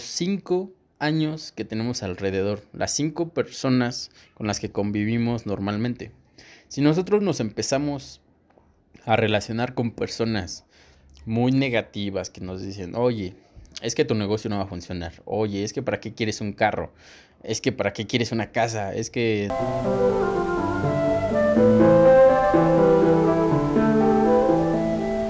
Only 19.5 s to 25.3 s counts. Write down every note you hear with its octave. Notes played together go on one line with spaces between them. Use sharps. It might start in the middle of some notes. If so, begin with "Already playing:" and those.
Already playing: C4 E5
B2
G3 C5
B4
G4 A4
F4
F3 F4
F4
G2 E4
F4
D3 E5 F5
G2
A3 D5
A2 B4
E3 C5
C4
C4 D5
D5
E3 D5
C5
G3 B4
E3 B4
A4
E4 G4
A4
D3
A3
G4
E4 B4
C5
E3
D5
A3 E5
G4 E5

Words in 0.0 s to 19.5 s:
cinco años que tenemos alrededor, las cinco personas con las que convivimos normalmente. Si nosotros nos empezamos a relacionar con personas muy negativas que nos dicen, oye, es que tu negocio no va a funcionar. Oye, es que para qué quieres un carro. Es que para qué quieres una casa. Es que